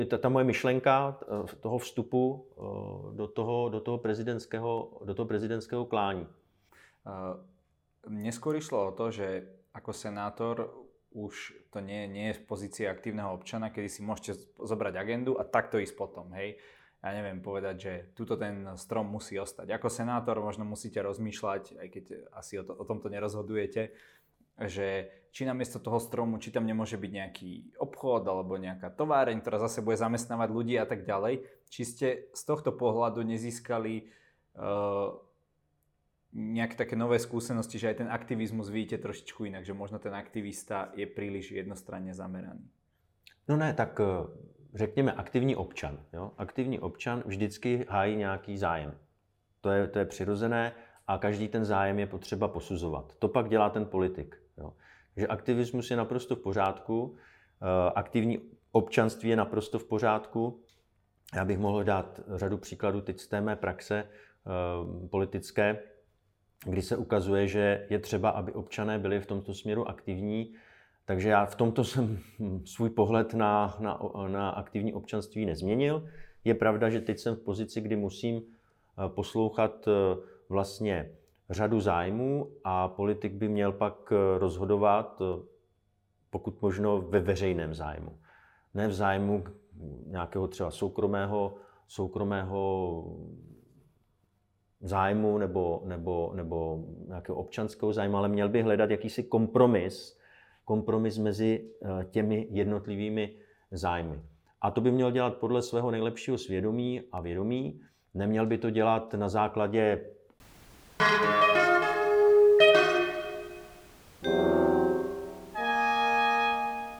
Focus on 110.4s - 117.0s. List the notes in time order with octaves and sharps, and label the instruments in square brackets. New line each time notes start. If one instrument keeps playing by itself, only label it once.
[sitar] G3
G#2
D#5
F4
G#4
D#5
F4
[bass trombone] E2 [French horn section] F#3 C4 [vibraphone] G4 C5
[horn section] A#3 D#5 G#5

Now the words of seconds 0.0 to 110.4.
ta, ta moje myšlenka eh, toho vstupu eh, do toho, do toho prezidentského, do toho prezidentského klání. Mne skôr išlo o to, že ako senátor už to nie, nie je v pozícii aktívneho občana, kedy si môžete zobrať agendu a takto ísť potom, hej. Ja neviem povedať, že tuto ten strom musí ostať. Ako senátor možno musíte rozmýšľať, aj keď asi o, to, o tomto nerozhodujete, že či namiesto toho stromu, či tam nemôže byť nejaký obchod alebo nejaká továreň, ktorá zase bude zamestnávať ľudí a tak ďalej. Či ste z tohto pohľadu nezískali uh, nejaké také nové skúsenosti, že aj ten aktivizmus vidíte trošičku inak, že možno ten aktivista je príliš jednostranne zameraný? No ne, tak eh, řekněme aktivní občan. Jo? Aktivní občan vždycky hájí nějaký zájem. To je, to je přirozené a každý ten zájem je potřeba posuzovat. To pak dělá ten politik. Jo. Takže aktivismus je naprosto v pořádku, eh, aktivní občanství je naprosto v pořádku. Já bych mohl dát řadu příkladů teď z té mé praxe eh, politické, kdy se ukazuje, že je třeba, aby občané byli v tomto směru aktivní. Takže já v tomto jsem svůj pohled na, na, na aktivní občanství nezměnil. Je pravda, že teď jsem v pozici, kdy musím eh, poslouchat vlastně řadu zájmů a politik by měl pak eh, rozhodovat, eh, pokud možno ve veřejném zájmu. Ne v zájmu nějakého třeba soukromého, soukromého zájmu nebo, nebo, nebo nějakého občanského zájmu, ale měl by hledat jakýsi kompromis, kompromis mezi eh, těmi jednotlivými zájmy. A to by měl dělat podle svého nejlepšího svědomí a vědomí. Neměl by to dělat na základě